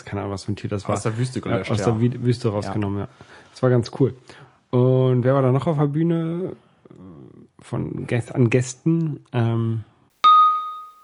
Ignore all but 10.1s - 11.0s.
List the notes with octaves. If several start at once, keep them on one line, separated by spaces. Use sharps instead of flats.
D#6